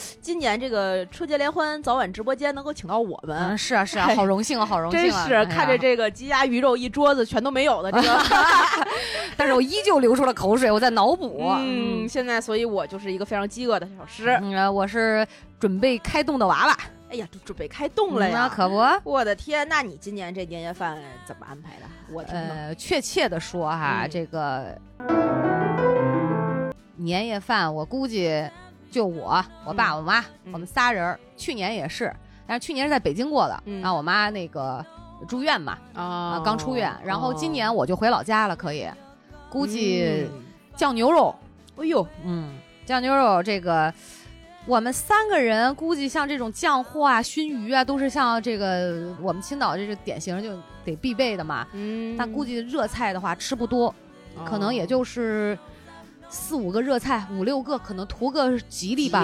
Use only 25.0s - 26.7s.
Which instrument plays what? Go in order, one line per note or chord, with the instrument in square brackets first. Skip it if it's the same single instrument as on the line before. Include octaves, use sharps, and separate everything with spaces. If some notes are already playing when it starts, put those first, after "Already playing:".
Already playing: [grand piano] B3
A2 E4
C3 D#4
E3 F#4
A3 G4
C4 B4
C3 C5
E3
A3
C4